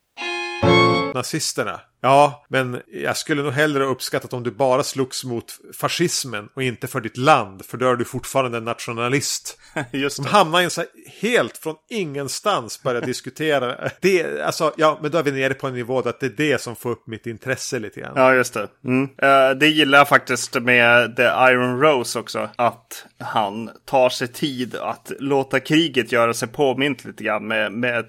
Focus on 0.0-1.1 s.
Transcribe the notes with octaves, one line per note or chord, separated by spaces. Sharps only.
F4 G#5
A#2 F3 C#4 A4 C5 C#6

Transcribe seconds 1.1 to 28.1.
nazisterna. Ja, men jag skulle nog hellre uppskattat om du bara slogs mot fascismen och inte för ditt land. För då är du fortfarande en nationalist. Just det. De hamnar i en så här, helt från ingenstans börjar diskutera. Det, alltså, ja, men då är vi nere på en nivå där det är det som får upp mitt intresse lite grann. Ja, just det. Mm. Uh, det gillar jag faktiskt med The Iron Rose också. Att han tar sig tid att låta kriget göra sig påmint lite grann med, med